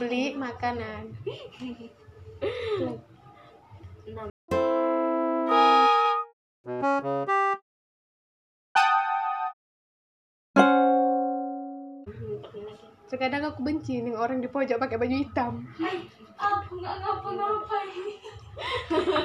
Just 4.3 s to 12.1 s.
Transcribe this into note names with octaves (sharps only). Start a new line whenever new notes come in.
C4 E4 A4 C5
A#4 G#5 D#6
B2
C#4
C#3
G4
F#5 G5 A5 D#6
C#4 C5 F#5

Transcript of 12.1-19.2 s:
empat lagi. terkadang aku benci nih orang di pojok pakai baju hitam Aku nggak ngapa-ngapain.